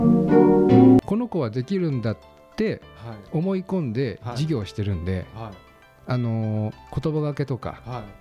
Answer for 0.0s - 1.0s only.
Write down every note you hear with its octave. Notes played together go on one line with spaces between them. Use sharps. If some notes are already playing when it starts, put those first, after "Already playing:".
Already playing: D#3 F#3 A#3
G3 D4 F#4 A#4
A#2 G3 C4 F#4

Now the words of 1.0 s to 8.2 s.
この子はできるんだってはい。思い込んではい。授業をしてるんで、はい。あのー言葉がけとかはい。